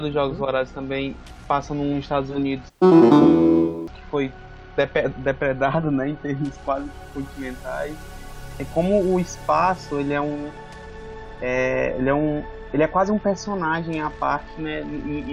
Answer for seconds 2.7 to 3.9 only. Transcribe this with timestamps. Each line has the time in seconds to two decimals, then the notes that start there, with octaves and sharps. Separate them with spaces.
2.81 F#3
2.91 E3
3.01 A#2
3.11 D3
3.21 E2